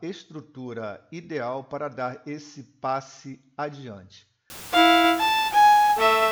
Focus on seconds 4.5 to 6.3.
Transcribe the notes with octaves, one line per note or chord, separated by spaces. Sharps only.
E4 F5
A5
G#5
A3 E5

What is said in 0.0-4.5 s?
estrutura ideal para dar esse passe adiante.